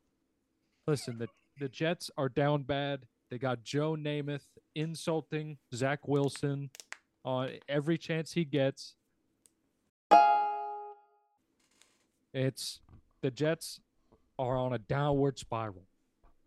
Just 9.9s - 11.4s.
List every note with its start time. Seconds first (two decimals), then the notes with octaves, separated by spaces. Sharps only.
10.11 G#4 F5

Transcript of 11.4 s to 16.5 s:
It's the Jets are on a downward spiral.